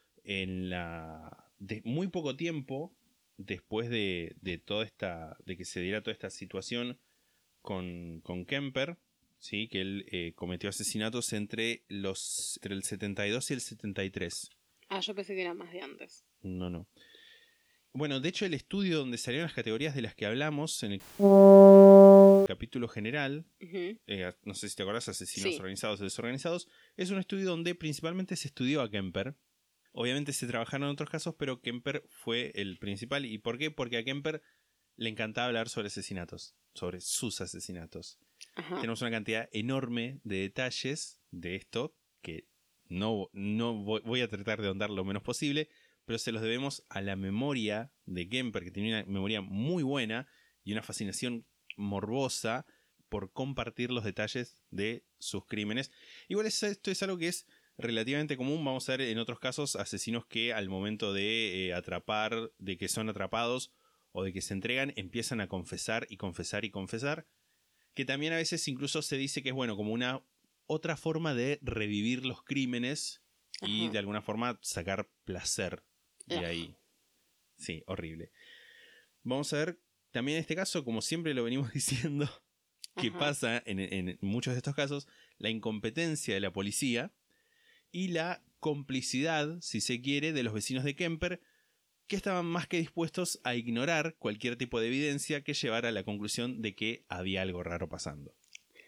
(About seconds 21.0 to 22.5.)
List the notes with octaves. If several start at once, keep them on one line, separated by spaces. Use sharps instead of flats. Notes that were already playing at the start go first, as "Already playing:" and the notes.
G3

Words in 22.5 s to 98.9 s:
capítulo general, eh, no sé si te acordás, asesinos Sí. organizados o desorganizados, es un estudio donde principalmente se estudió a Kemper. Obviamente se trabajaron otros casos, pero Kemper fue el principal. ¿Y por qué? Porque a Kemper le encantaba hablar sobre asesinatos, sobre sus asesinatos. Ajá. Tenemos una cantidad enorme de detalles de esto que no, no voy, voy a tratar de ahondar lo menos posible, pero se los debemos a la memoria de Kemper, que tenía una memoria muy buena y una fascinación morbosa por compartir los detalles de sus crímenes. Igual es- esto es algo que es relativamente común. Vamos a ver en otros casos asesinos que al momento de eh, atrapar, de que son atrapados o de que se entregan, empiezan a confesar y confesar y confesar. Que también a veces incluso se dice que es bueno como una otra forma de revivir los crímenes y Ajá. de alguna forma sacar placer de ahí. Sí, horrible. Vamos a ver también en este caso, como siempre lo venimos diciendo, que Ajá. pasa en, en muchos de estos casos, la incompetencia de la policía y la complicidad, si se quiere, de los vecinos de Kemper, que estaban más que dispuestos a ignorar cualquier tipo de evidencia que llevara a la conclusión de que había algo raro pasando.